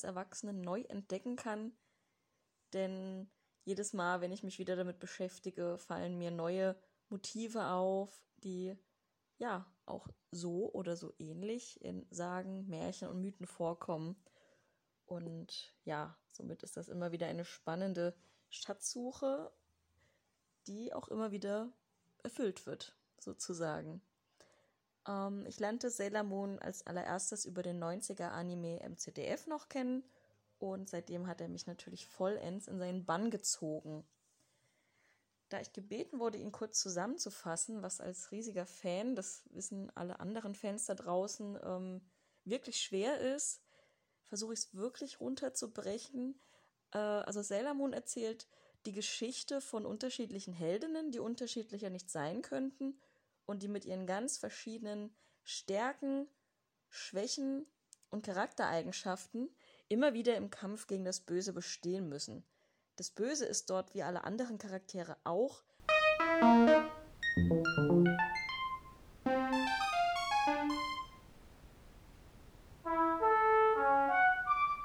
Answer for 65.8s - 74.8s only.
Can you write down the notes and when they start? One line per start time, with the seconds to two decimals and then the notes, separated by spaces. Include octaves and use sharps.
65.89 D#5
66.20 E4
66.42 A#3
66.67 D#4
67.23 A#6
67.37 F2
67.51 E3
67.65 F6
67.78 D3
67.90 F3
68.06 F#5
68.19 A5
68.35 C7
68.49 C6
69.26 C4
69.52 A5
69.67 G5
69.80 D#6
69.93 F5
70.16 C#6
70.31 G#5
70.47 D4
70.70 C6
72.85 E4
73.22 A4
73.76 C#4
74.09 F#5
74.47 D6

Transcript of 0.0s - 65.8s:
Erwachsene neu entdecken kann. Denn jedes Mal, wenn ich mich wieder damit beschäftige, fallen mir neue Motive auf, die ja auch so oder so ähnlich in Sagen, Märchen und Mythen vorkommen. Und ja, somit ist das immer wieder eine spannende Schatzsuche, die auch immer wieder erfüllt wird, sozusagen. Ähm, ich lernte Sailor Moon als allererstes über den 90er Anime MCDF noch kennen und seitdem hat er mich natürlich vollends in seinen Bann gezogen. Da ich gebeten wurde, ihn kurz zusammenzufassen, was als riesiger Fan, das wissen alle anderen Fans da draußen, ähm, wirklich schwer ist, versuche ich es wirklich runterzubrechen. Äh, also Sailor Moon erzählt die Geschichte von unterschiedlichen Heldinnen, die unterschiedlicher nicht sein könnten und die mit ihren ganz verschiedenen Stärken, Schwächen und Charaktereigenschaften immer wieder im Kampf gegen das Böse bestehen müssen. Das Böse ist dort wie alle anderen Charaktere auch